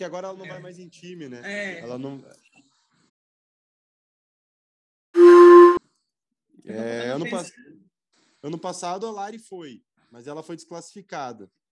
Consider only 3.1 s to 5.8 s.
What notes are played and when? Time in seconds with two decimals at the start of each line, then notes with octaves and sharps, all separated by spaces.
5.16 F4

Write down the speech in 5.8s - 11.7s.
É, ano, pass... ano passado a Lari foi, mas ela foi desclassificada.